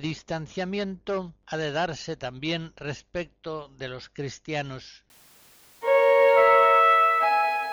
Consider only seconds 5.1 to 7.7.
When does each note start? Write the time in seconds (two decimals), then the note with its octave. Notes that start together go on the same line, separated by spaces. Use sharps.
5.83 A#4 C#5
6.38 E5
7.21 G#5